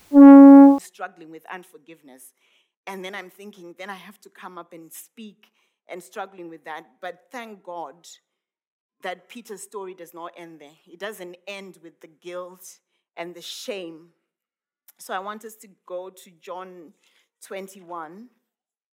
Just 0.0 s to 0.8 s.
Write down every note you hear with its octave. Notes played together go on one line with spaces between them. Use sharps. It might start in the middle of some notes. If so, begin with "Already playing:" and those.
C#4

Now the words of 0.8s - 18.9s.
struggling with unforgiveness. And then I'm thinking, then I have to come up and speak and struggling with that. But thank God that Peter's story does not end there. It doesn't end with the guilt and the shame. So I want us to go to John 21,